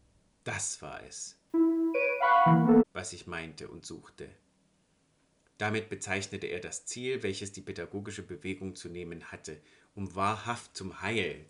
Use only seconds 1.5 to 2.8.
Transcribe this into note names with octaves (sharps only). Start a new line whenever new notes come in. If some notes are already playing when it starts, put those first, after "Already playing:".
E4
B4 C#5 D7 D#7
F5 F#5 B5 C#6 F#6
E3 A#3
A#3 B3 A4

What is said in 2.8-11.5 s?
was ich meinte und suchte. Damit bezeichnete er das Ziel, welches die pädagogische Bewegung zu nehmen hatte, um wahrhaft zum Heil